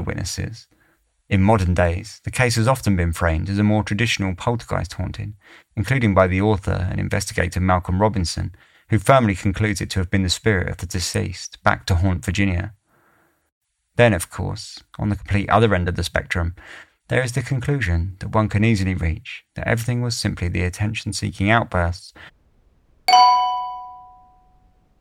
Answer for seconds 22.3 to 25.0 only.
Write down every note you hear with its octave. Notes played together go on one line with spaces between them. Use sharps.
F#5 B5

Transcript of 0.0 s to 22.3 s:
witnesses. In modern days, the case has often been framed as a more traditional poltergeist haunting, including by the author and investigator Malcolm Robinson, who firmly concludes it to have been the spirit of the deceased back to haunt Virginia. Then, of course, on the complete other end of the spectrum, there is the conclusion that one can easily reach that everything was simply the attention seeking outbursts